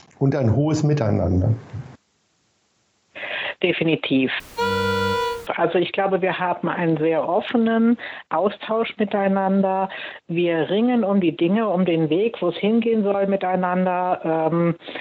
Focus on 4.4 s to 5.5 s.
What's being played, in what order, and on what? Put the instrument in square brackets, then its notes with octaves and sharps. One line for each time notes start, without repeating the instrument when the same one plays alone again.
[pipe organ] G2 G3 F6 [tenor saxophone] A#4 [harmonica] B4